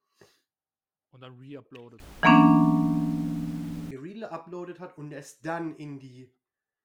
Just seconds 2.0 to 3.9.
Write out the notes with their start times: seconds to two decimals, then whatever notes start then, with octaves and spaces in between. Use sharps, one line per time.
2.23 E3 F#3 A#3 B3 C#4 D4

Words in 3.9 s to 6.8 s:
Re-uploadet hat und es dann in die